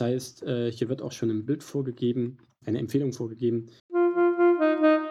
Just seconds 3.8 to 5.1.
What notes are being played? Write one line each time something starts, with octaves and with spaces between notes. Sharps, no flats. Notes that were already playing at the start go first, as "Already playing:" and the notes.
F4
F4
F4
D#4
D#4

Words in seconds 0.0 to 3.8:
heißt, äh, hier wird auch schon ein Bild vorgegeben, eine Empfehlung vorgegeben,